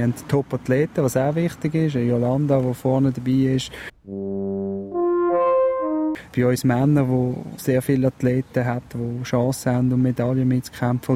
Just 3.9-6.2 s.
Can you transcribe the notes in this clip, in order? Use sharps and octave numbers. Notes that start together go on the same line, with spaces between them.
G2
F4
C5
D#4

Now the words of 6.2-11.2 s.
Bei uns Männern, die sehr viele Athleten hat, die Chancen haben, um Medaillen mitzukämpfen.